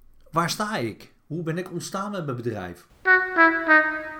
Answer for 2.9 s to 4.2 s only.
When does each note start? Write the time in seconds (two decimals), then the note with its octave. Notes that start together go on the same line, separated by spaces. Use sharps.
3.07 F#4
3.37 E4
3.69 D#4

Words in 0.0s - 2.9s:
waar sta ik? Hoe ben ik ontstaan met mijn bedrijf?